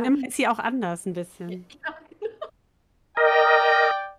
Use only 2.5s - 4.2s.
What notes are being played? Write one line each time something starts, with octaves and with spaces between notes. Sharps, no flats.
A#4 D5 D#5 G5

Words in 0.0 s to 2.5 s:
Und immer ist sie auch anders ein bisschen.